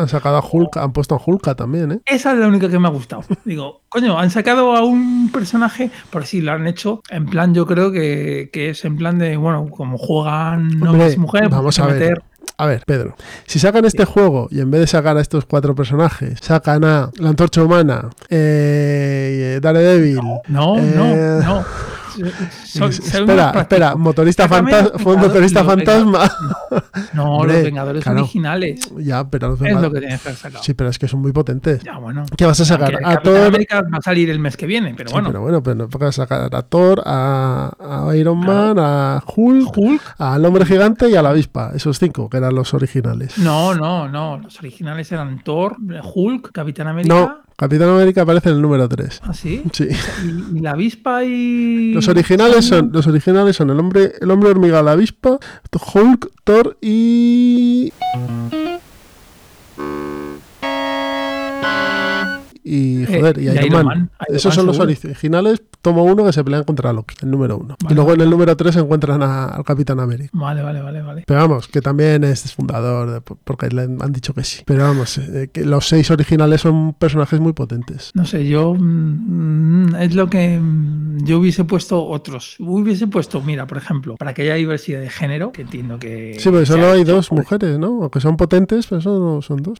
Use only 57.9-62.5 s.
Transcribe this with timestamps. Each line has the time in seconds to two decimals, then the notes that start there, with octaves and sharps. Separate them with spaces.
58.02 F#5
58.14 B2
58.29 A#2
58.52 D#4
58.66 F4
59.78 D2
60.63 C#4 D#5 E5 A#5
61.63 G3 D4 C#5 E5 C6 F#6